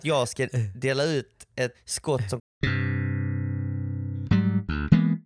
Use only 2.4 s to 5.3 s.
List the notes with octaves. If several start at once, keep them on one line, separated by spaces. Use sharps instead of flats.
G2 C3
G#2 F#3 G3
D2
E3 G#3 A#3 B3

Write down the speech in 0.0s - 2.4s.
jag ska dela ut ett skott som